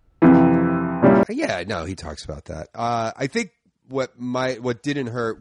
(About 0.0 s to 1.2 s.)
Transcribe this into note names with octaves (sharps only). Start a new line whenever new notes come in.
F2 C3 E3
A#2 G3 C#4 E4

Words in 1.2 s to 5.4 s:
Yeah, no, he talks about that. Uh, I think what my what didn't hurt.